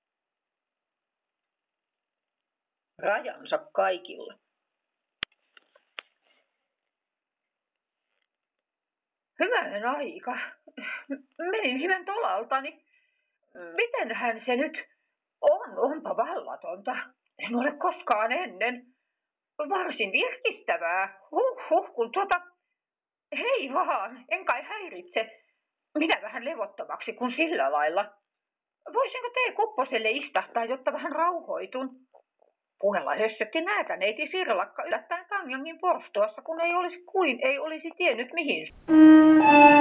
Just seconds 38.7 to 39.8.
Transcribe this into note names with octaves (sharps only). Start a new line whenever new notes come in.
D#4
D4 A5